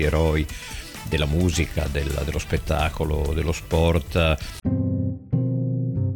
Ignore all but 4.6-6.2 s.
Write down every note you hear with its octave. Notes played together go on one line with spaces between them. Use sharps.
E2 G2 B2 C4
B2 D#3 F3 C4
G2 C3